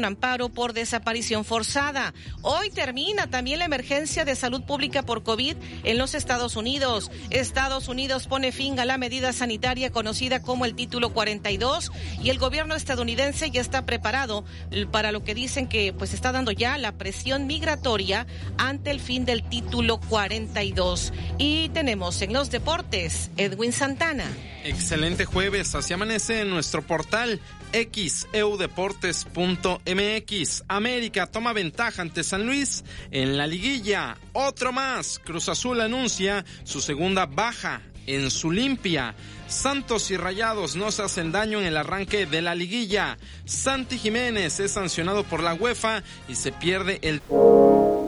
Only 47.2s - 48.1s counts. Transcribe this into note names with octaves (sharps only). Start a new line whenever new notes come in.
F2 C#3 G#3 C#4 A#4
D#4